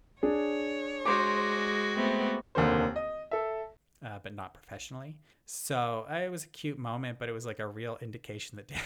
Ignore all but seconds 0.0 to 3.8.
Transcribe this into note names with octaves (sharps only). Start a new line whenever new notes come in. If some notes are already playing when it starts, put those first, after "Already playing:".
D4 G#4 C#5
G#3 F#4 C5 D6
A3 B3 C4
F1 D#2 D3 A#3 C5
D#5
A4 E5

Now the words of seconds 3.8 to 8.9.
uh, but not professionally. So uh, it was a cute moment, but it was like a real indication that